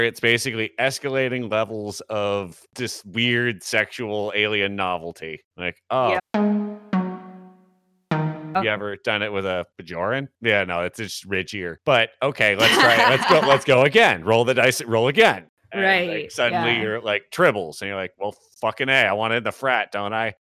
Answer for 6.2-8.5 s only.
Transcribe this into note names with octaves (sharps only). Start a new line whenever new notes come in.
G#3
F#3
D#3